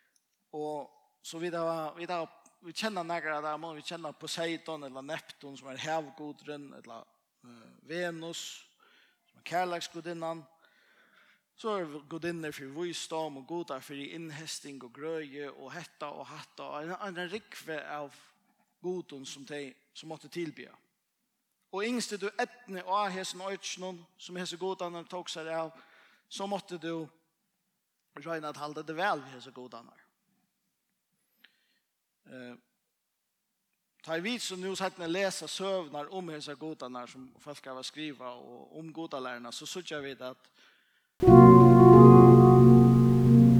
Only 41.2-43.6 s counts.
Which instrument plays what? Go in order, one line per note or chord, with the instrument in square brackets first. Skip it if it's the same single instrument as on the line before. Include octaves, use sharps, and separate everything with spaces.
[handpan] F#4
C3 F#3 A#3 F4
F4
F#4
F4
C3 F#3 A#3 G#4
F#4
F4
F#4
C3 F#3 A#3
C3 F#3 A#3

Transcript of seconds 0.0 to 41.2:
og så vi da, vi da, vi kjenner nakvar at han vi kjenner Poseidon eller Neptun som er hevgodren, eller uh, Venus, som er kærleksgodinnan, så er godinner for vysdom og goda for innhesting og grøye og hetta og hatta og en annan rikve av godun som, de, som måtte tilbya. Og yngste du etne av hesen øytsnån som hese godan han tok seg av så måtte du röjna att halda det väl vid så goda annar. Eh, ta i vid som nu satt när läsa sövnar om hur så goda som folk har skriva och om godalärarna så såg jag vid att